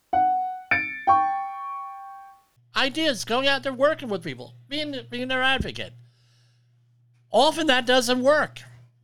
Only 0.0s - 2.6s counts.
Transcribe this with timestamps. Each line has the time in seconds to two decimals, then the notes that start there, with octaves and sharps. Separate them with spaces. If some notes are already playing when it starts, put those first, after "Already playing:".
0.13 F#5
0.71 A6 C#7 D7
1.07 G5 C#6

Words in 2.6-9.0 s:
ideas, going out there working with people, being, being their advocate. Often that doesn't work.